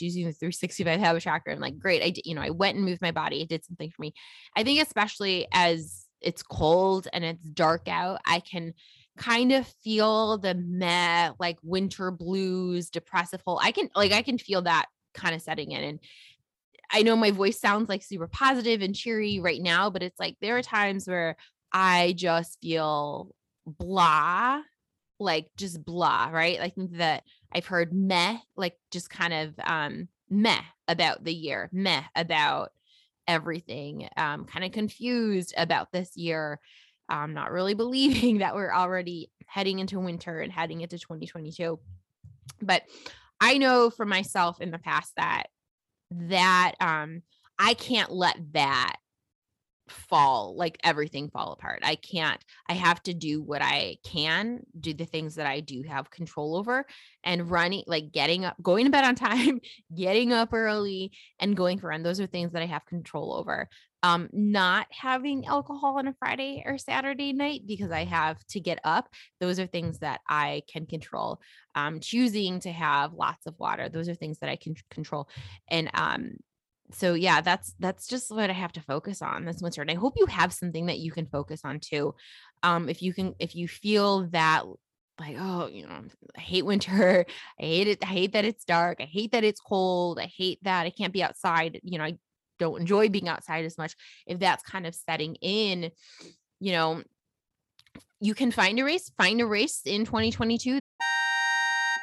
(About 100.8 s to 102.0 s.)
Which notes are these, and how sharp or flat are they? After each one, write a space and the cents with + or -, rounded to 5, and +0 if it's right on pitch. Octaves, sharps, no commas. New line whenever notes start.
G5 +0 A#5 +0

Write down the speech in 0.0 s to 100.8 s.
using the 365 habit tracker. I'm like great i did you know i went and moved my body. It did something for me. I think especially as it's cold and it's dark out i can kind of feel the meh like winter blues depressive hole. I can like i can feel that kind of setting in. And i know my voice sounds like super positive and cheery right now but it's like there are times where i just feel blah like just blah, right? I think that I've heard meh, like just kind of um meh about the year, meh about everything, um, kind of confused about this year, um, not really believing that we're already heading into winter and heading into 2022. But I know for myself in the past that that um I can't let that fall like everything fall apart. I can't i have to do what i can do the things that i do have control over and running like getting up going to bed on time getting up early and going for run. Those are things that i have control over. Um not having alcohol on a friday or saturday night because i have to get up. Those are things that i can control. Um choosing to have lots of water. Those are things that i can control. And um so yeah, that's that's just what I have to focus on this winter. And I hope you have something that you can focus on too. Um, if you can, if you feel that like, oh, you know, I hate winter. I hate it. I hate that it's dark. I hate that it's cold. I hate that I can't be outside. You know, I don't enjoy being outside as much. If that's kind of setting in, you know, you can find a race, find a race in 2022